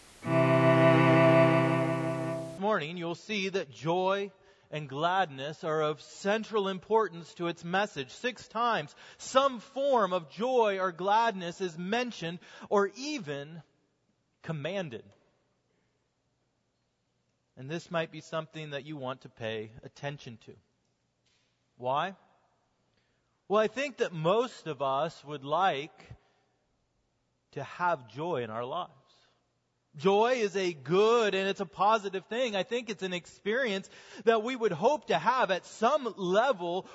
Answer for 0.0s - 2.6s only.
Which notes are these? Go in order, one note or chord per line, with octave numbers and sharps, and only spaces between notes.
C3 E3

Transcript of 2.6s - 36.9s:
morning, you'll see that joy and gladness are of central importance to its message. Six times, some form of joy or gladness is mentioned or even commanded. And this might be something that you want to pay attention to. Why? Well, I think that most of us would like to have joy in our lives. Joy is a good and it's a positive thing. I think it's an experience that we would hope to have at some level